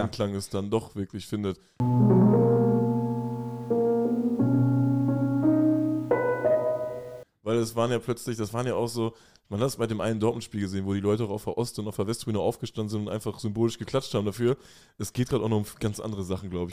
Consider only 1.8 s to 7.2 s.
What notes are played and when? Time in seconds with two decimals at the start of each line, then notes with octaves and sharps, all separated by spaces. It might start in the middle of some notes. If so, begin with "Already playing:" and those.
Already playing: B2
1.99 G#3
2.10 F#3
2.21 G#3
2.33 A#3
3.70 A#3
4.05 B3
4.39 B2 C#4
5.08 C#4
5.43 D#4
6.11 B4
6.45 D#5